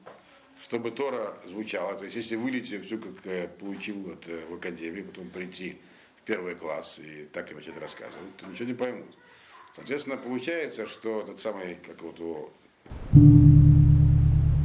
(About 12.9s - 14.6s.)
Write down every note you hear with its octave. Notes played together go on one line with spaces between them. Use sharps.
D#1 D3 D4